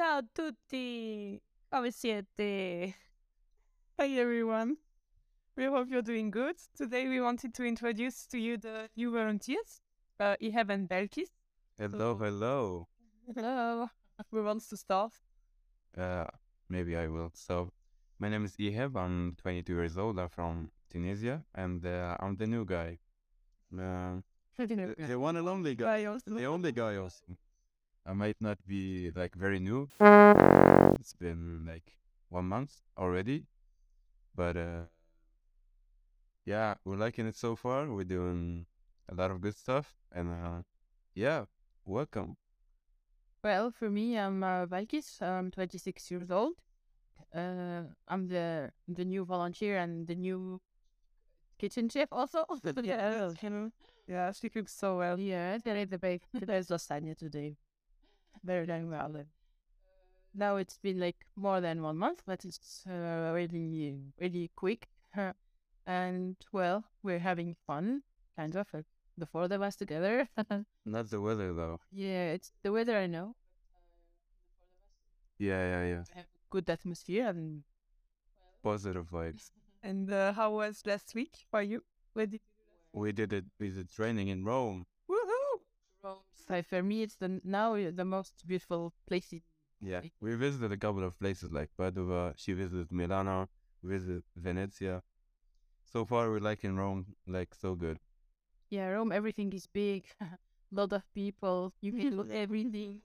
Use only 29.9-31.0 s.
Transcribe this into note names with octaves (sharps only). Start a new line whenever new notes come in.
G#3
F#1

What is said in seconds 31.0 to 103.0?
It's been like one month already, but uh, yeah, we're liking it so far. We're doing a lot of good stuff, and uh, yeah, welcome. Well, for me, I'm uh, Balkis. I'm 26 years old. Uh, I'm the the new volunteer and the new kitchen chef also. Yes. Yeah, she cooks so well. yeah, there is the bake. There's lasagna today. Very done well. Now it's been like more than one month, but it's uh, really really quick. And well, we're having fun, kind of. Like the four of us together. Not the weather though. yeah, it's the weather I know. Yeah, yeah, yeah. Good atmosphere and Positive vibes. And uh, how was last week for you? What did you... We did it with the training in Rome. So for me, it's the now the most beautiful place. Yeah, we visited a couple of places like Padova. She visited Milano. We visited Venezia. So far, we like in Rome, like so good. yeah, Rome. Everything is big. lot of people. You can look everything.